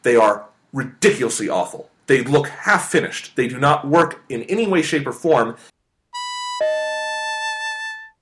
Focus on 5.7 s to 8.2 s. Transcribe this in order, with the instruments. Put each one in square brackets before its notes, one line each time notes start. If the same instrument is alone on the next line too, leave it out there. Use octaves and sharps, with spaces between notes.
[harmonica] B5
[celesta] D#5 [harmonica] A5